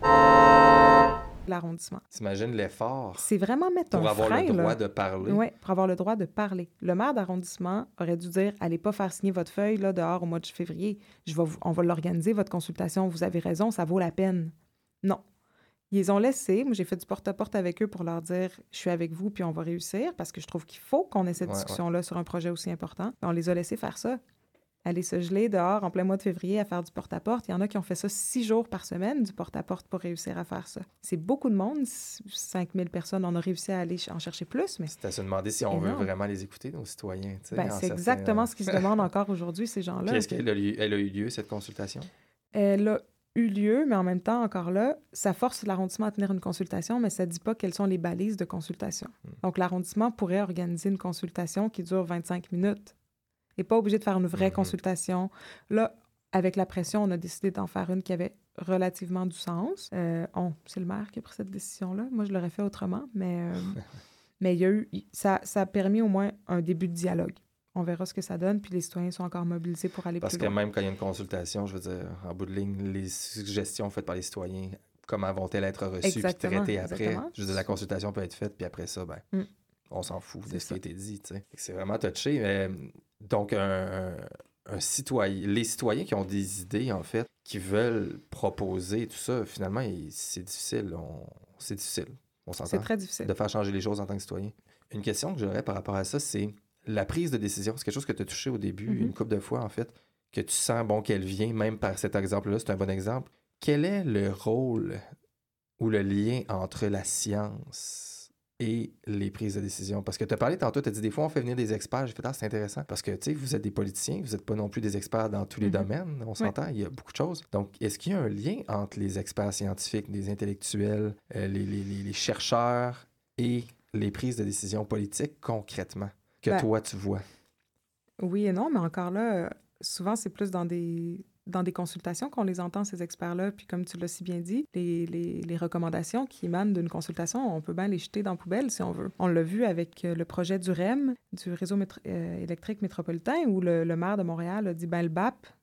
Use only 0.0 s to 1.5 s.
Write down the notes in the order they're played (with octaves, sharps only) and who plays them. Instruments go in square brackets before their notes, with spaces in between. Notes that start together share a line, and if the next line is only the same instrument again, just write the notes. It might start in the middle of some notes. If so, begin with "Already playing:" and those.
[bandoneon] D#2 C#3 A4 C5 A#5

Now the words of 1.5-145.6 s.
l'arrondissement. T'imagines l'effort C'est vraiment mettre pour un avoir frein, le droit là. de parler. Oui, pour avoir le droit de parler. Le maire d'arrondissement aurait dû dire allez pas faire signer votre feuille là, dehors au mois de février. Je vais vous- on va l'organiser, votre consultation. Vous avez raison, ça vaut la peine. Non. Ils les ont laissés. Moi, j'ai fait du porte-à-porte avec eux pour leur dire je suis avec vous puis on va réussir parce que je trouve qu'il faut qu'on ait cette Ouais, discussion-là sur un projet aussi important. On les a laissés faire ça. Aller se geler dehors en plein mois de février à faire du porte-à-porte. Il y en a qui ont fait ça six jours par semaine, du porte-à-porte, pour réussir à faire ça. C'est beaucoup de monde. 5000 personnes, on a réussi à aller en chercher plus, mais C'est à se demander si on veut vraiment les écouter, nos citoyens. ben, en c'est exactement ce qui se demande encore aujourd'hui, ces gens-là. est-ce qu'elle a, a eu lieu, cette consultation? Elle a eu lieu, mais en même temps, encore là, ça force l'arrondissement à tenir une consultation, mais ça ne dit pas quelles sont les balises de consultation. Hmm. Donc, l'arrondissement pourrait organiser une consultation qui dure 25 minutes et pas obligé de faire une vraie Mhm. consultation. Là, avec la pression, on a décidé d'en faire une qui avait relativement du sens. Euh, on- c'est le maire qui a pris cette décision-là. Moi, je l'aurais fait autrement, mais, euh, mais il y a eu, ça, ça a permis au moins un début de dialogue. On verra ce que ça donne, puis les citoyens sont encore mobilisés pour aller Parce plus que loin. même quand il y a une consultation, je veux dire, en bout de ligne, les suggestions faites par les citoyens, comment vont-elles être reçues puis traitées après? exactement. Je veux dire, la consultation peut être faite, puis après ça, ben, Mm. on s'en fout de C'est ce qui a été dit, tu sais. Fait que C'est vraiment touché. mais, donc, un, citoyen, les citoyens qui ont des idées, en fait, qui veulent proposer tout ça, finalement, c'est difficile. On, c'est difficile. On C'est s'entend? très difficile. de faire changer les choses en tant que citoyen. Une question que j'aurais par rapport à ça, c'est la prise de décision. C'est quelque chose que tu as touché au début, Mhm. une couple de fois, en fait, que tu sens, bon, qu'elle vient, même par cet exemple-là, c'est un bon exemple. Quel est le rôle ou le lien entre la science et les prises de décision? Parce que tu as parlé tantôt, tu as dit des fois on fait venir des experts. J'ai fait, ah, c'est intéressant. Parce que, tu sais, vous êtes des politiciens, vous n'êtes pas non plus des experts dans tous les Mhm. domaines, on s'entend, il y a beaucoup de choses. Donc, est-ce qu'il y a un lien entre les experts scientifiques, les intellectuels, euh, les, les- les- les chercheurs et les prises de décision politiques concrètement? Que Ben, toi tu vois? Oui et non, mais encore là, souvent, c'est plus dans des, dans des consultations qu'on les entend, ces experts-là. Puis comme tu l'as si bien dit, les, les, les recommandations qui émanent d'une consultation, on peut bien les jeter dans la poubelle si on veut. On l'a vu avec euh, le projet du REM, du réseau métro- euh, électrique métropolitain, où le, le maire de Montréal a dit, ben le BAP,